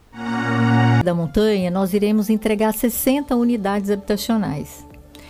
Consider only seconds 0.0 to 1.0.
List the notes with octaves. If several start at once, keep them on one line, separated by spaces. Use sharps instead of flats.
A#2 A#3 C#4 F#5 A#5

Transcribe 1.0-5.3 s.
da Montanha, nós iremos entregar 60 unidades habitacionais.